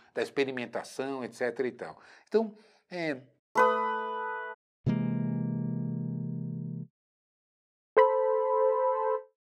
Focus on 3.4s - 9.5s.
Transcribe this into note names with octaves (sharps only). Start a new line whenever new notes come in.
A3 B4 D#6
C3 E3 G#3 A#3
A4 C5 B5